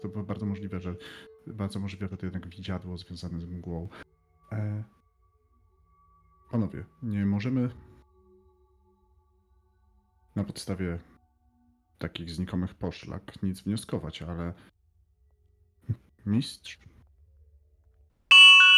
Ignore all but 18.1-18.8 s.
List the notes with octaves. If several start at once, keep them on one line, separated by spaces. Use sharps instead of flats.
C#6 E7 F#7
F#6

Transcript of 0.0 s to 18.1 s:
To było bardzo możliwe, że bardzo możliwe, że to jednak widziadło związane z mgłą. E... Panowie, nie możemy na podstawie takich znikomych poszlak nic wnioskować, ale mistrz